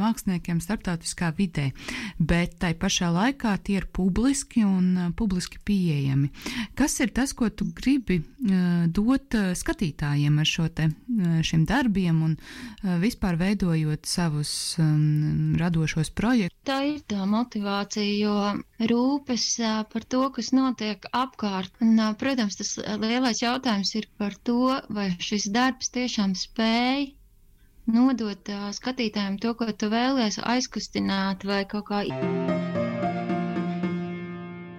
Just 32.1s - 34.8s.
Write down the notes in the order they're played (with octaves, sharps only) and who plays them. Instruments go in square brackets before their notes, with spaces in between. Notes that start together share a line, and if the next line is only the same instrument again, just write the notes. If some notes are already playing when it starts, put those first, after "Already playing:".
Already playing: [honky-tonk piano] C3
F3
F3 D#5
A#2 D5
F3 F5
F3
F3
F3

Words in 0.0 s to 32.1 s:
māksliniekiem starptautiskā vidē, bet tai pašā laikā tie ir publiski un uh, publiski pieejami. Kas ir tas, ko tu gribi uh, dot uh, skatītājiem ar šo te, šiem darbiem un vispār veidojot savus um, radošos projektus? Tā ir tā motivācija, jo rūpes par to, kas notiek apkārt. Un, protams, tas lielais jautājums ir par to, vai šis darbs tiešām spēj nodot uh, skatītājiem to, ko tu vēlēsies aizkustināt vai kaut kā